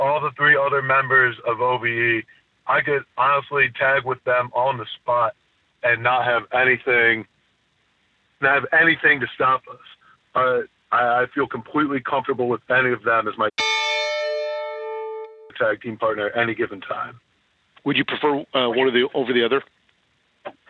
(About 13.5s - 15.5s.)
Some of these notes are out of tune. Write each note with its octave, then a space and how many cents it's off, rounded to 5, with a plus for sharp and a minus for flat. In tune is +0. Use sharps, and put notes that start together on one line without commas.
A4 +0 D5 +40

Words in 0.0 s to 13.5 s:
all the three other members of OVE, I could honestly tag with them on the spot and not have anything, not have anything to stop us. Uh, I, I feel completely comfortable with any of them as my